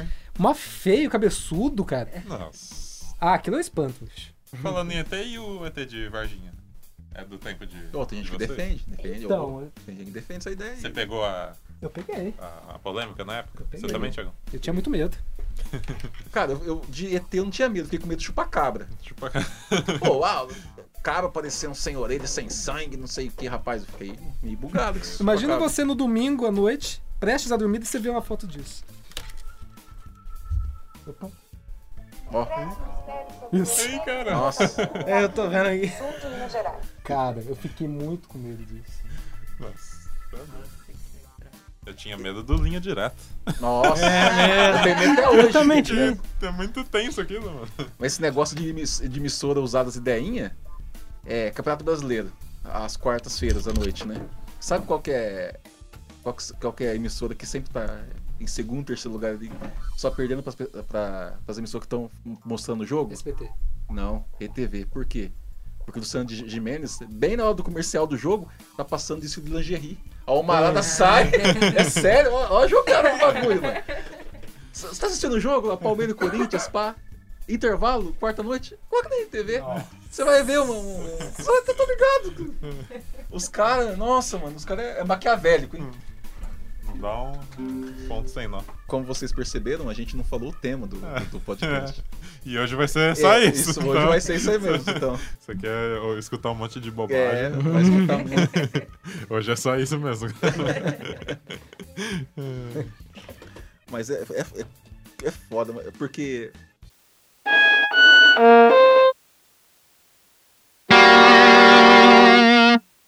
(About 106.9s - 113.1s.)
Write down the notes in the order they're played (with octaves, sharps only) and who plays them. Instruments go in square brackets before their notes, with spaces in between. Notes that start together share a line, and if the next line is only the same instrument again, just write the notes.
[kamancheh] G#5
F#6
A#3
C5
[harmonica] G3 F#4 [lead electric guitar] A#3